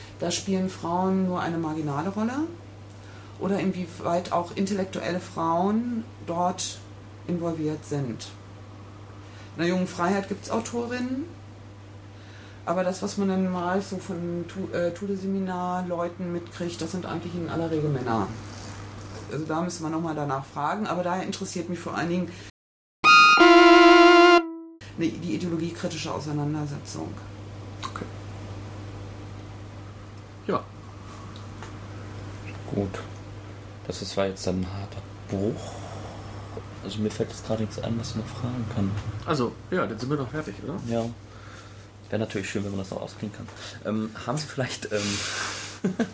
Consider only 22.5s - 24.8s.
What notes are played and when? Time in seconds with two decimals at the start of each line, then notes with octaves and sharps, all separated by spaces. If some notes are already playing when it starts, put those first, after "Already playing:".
23.04 D#6 F6
23.40 E4 F4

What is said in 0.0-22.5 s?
da spielen Frauen nur eine marginale Rolle oder inwieweit auch intellektuelle Frauen dort involviert sind. In der jungen Freiheit gibt es Autorinnen, aber das, was man dann mal so von Tude-Seminar-Leuten mitkriegt, das sind eigentlich in aller Regel Männer. Also da müssen wir nochmal danach fragen, aber daher interessiert mich vor allen Dingen